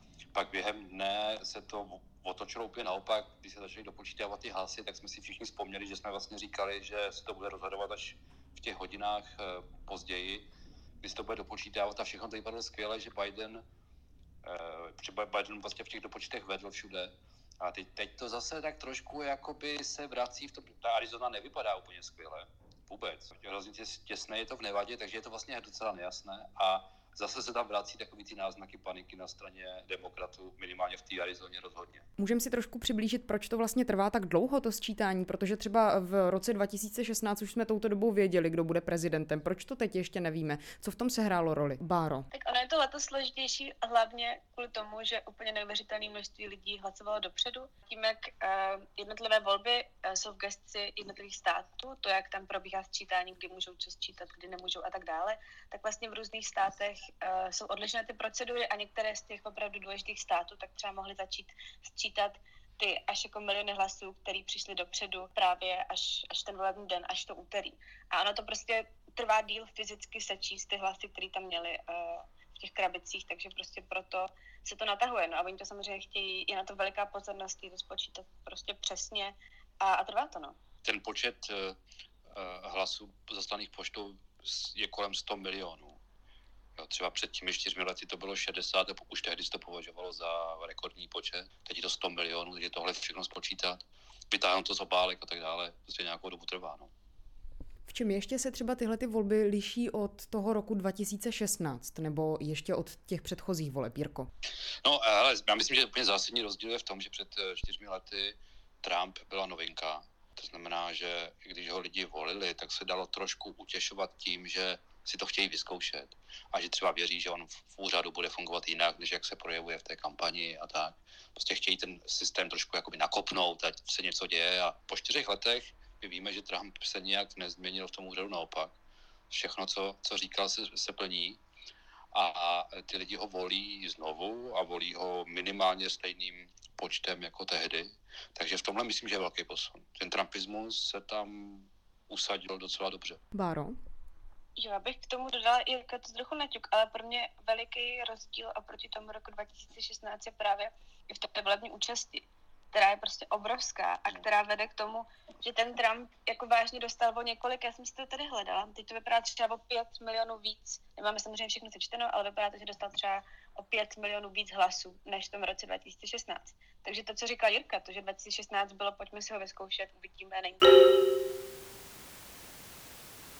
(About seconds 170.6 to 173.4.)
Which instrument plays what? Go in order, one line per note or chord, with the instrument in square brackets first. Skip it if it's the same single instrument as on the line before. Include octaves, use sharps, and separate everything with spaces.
[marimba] F#4 G4 C5